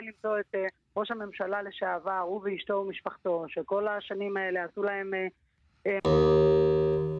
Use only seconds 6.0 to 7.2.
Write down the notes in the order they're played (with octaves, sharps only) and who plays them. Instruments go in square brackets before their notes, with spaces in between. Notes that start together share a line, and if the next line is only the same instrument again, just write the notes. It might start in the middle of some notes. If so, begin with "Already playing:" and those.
[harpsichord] D#2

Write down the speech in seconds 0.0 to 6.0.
למצוא את אה, ראש הממשלה לשעבר, הוא ואשתו ומשפחתו, שכל השנים האלה עשו להם אה, אה,